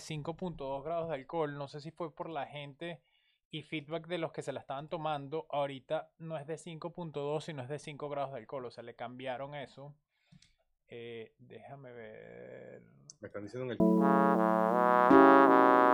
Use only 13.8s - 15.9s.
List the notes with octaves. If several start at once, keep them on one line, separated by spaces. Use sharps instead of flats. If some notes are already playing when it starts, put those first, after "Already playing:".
Already playing: F#3 A3 E4
C#3
A2
B2
C#3 C#4 E4 G4
B2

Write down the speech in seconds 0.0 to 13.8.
5.2 grados de alcohol. No sé si fue por la gente y feedback de los que se la estaban tomando. Ahorita no es de 5.2, sino es de 5 grados de alcohol. O sea, le cambiaron eso. Eh, déjame ver. Me están diciendo en el